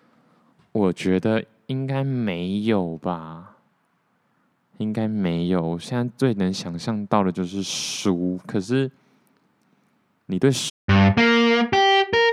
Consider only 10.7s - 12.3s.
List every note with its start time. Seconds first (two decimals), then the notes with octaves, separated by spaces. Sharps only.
10.89 G2
11.17 A#3
11.73 G4
12.13 A#4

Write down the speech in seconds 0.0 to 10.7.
我觉得应该没有吧，应该没有。我现在最能想象到的就是书，可是你对